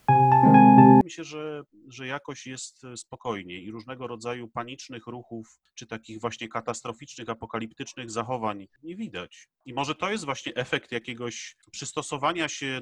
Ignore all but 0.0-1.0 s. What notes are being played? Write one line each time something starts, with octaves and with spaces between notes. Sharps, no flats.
C3 G#5
A5
D#3 G#3 C4
G#5
C3 A5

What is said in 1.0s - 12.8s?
mi się, że, że jakoś jest spokojnie i różnego rodzaju panicznych ruchów, czy takich właśnie katastroficznych, apokaliptycznych zachowań nie widać. I może to jest właśnie efekt jakiegoś przystosowania się